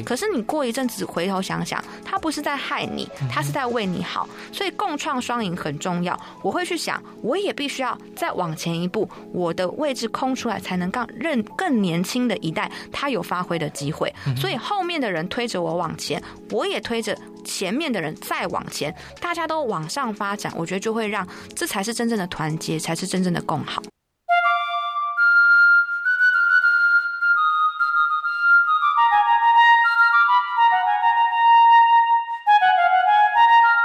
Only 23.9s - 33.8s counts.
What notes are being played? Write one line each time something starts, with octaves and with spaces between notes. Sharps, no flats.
F5
D6
F6
F#6
F#6
F6
F#6
F6
F6
D#6
F6
D#6
D#6
F6
D#6
D6
A#5
G#5
A#5
A#5
A#5
F6
F6
D6
B5
A#5
F#5
G#5
A#5
A#5
A#5
G#5
F#5
F5
F#5
G#5
A#5
A#5
F6